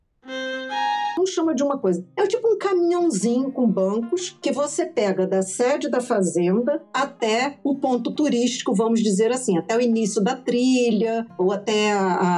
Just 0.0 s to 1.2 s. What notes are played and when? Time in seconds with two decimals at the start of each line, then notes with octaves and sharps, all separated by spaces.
0.25 C4 C5
0.69 G#5 A#5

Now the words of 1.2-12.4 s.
um chama de uma coisa. É tipo um caminhãozinho com bancos que você pega da sede da fazenda até o ponto turístico, vamos dizer assim, até o início da trilha ou até a,